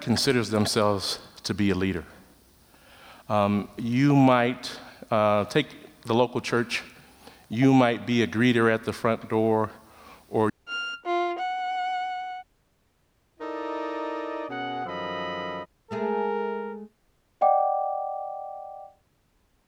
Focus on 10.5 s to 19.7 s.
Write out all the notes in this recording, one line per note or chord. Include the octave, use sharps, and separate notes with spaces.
F6
F4
F#5
D#4 E4 A4 A#4 D5 D#5
B2 C#4 G#4 A#4 F#5
F#2 D#3 F3 A4 D#5 B5
G#3 A3 G#4 A#4
D5 D#5 F#5 G5 D6